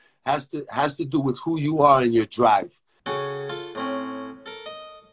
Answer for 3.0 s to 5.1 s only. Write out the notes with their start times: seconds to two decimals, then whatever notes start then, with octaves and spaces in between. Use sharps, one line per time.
3.06 C#3 F#4 A4 G5 G#5 C#6
3.49 F4 A4 F5
3.75 A2 C4 C#4
4.46 A4 A#4
4.66 D#5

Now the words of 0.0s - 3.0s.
has to has to do with who you are and your drive.